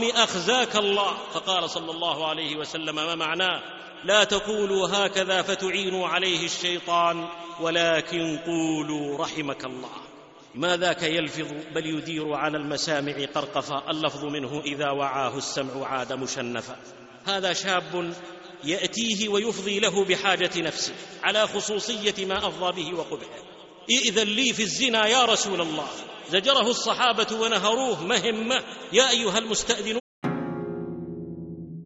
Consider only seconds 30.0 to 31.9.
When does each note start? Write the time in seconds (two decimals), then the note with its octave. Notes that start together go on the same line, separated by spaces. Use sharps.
30.24 E2 A#2 C#3 F3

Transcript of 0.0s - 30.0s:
أخزاك الله. فقال صلى الله عليه وسلم ما معناه؟ لا تقولوا هكذا فتعينوا عليه الشيطان ولكن قولوا رحمك الله. ما ذاك يلفظ بل يدير على المسامع قرقفا اللفظ منه إذا وعاه السمع عاد مشنفا. هذا شاب يأتيه ويفضي له بحاجة نفسه على خصوصية ما أفضى به وقبحه. ائذن لي في الزنا يا رسول الله؟ زجره الصحابة ونهروه مهمة. يا أيها المستأذن